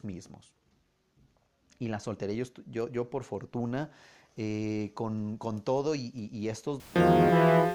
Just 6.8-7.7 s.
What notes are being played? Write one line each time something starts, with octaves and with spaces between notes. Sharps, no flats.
E2 G#2 D#3 F3 F#4 G#4 F5
E3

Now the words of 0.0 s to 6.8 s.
mismos. Y la soltería, yo, yo, por fortuna, eh, con, todo y, estos